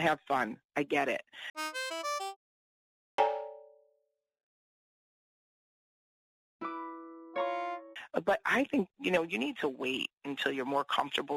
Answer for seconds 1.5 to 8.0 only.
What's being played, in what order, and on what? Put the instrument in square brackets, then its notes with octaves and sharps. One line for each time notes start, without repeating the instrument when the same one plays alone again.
[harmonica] D#4
C5
E4
D5
G4
[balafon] A4 C#5 D5 G5 G#5 A#5
[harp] E4 B4 D6
[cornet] F4 [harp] C#5 A#5 C#6